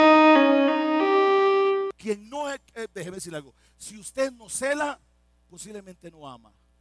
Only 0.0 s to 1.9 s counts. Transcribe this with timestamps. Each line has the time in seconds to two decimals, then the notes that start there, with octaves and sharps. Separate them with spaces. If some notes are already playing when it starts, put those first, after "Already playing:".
Already playing: D#4
0.35 C#4
0.68 D#4
1.00 G4